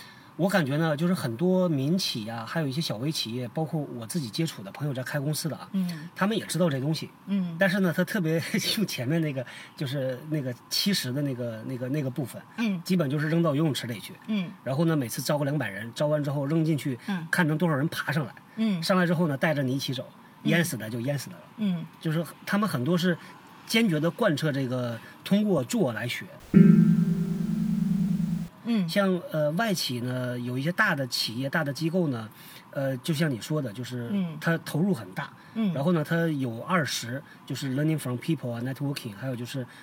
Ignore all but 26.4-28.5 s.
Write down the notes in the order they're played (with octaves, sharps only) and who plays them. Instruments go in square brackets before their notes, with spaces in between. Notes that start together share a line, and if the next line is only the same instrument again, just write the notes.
[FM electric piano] E3 F3 G3 A3